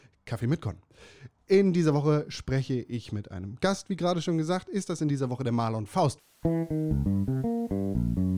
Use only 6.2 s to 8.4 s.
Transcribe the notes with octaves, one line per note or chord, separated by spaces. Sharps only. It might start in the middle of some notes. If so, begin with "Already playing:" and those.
E3
D#3
C#2
G2
C3
A#3
G2
A#1
F#2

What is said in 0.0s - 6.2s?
Kaffee mit Con. In dieser Woche spreche ich mit einem Gast. Wie gerade schon gesagt, ist das in dieser Woche der Marlon Faust.